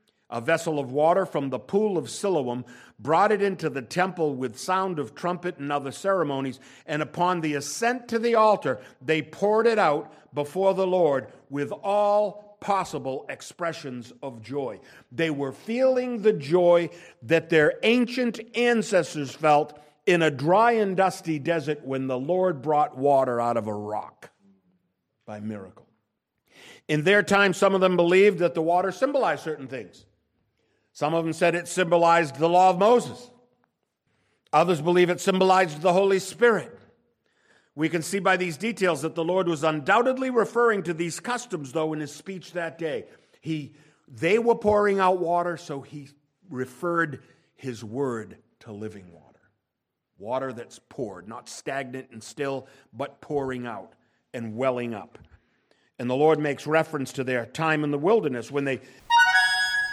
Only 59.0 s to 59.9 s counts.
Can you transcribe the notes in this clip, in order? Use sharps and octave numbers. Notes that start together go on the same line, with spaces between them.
A#5
F#6
F#5
G#6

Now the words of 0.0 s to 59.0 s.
a vessel of water from the pool of Siloam, brought it into the temple with sound of trumpet and other ceremonies, and upon the ascent to the altar, they poured it out before the Lord with all possible expressions of joy. They were feeling the joy that their ancient ancestors felt in a dry and dusty desert when the Lord brought water out of a rock by miracle. In their time, some of them believed that the water symbolized certain things. Some of them said it symbolized the law of Moses. Others believe it symbolized the Holy Spirit. We can see by these details that the Lord was undoubtedly referring to these customs, though, in his speech that day. He, they were pouring out water, so he referred his word to living water. Water that's poured, not stagnant and still, but pouring out and welling up. And the Lord makes reference to their time in the wilderness when they